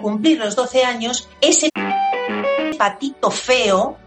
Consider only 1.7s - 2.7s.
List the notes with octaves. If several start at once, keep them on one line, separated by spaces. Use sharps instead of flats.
G2
G5
B4
G#2
C#5
D#4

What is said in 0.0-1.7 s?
cumplir los 12 años, ese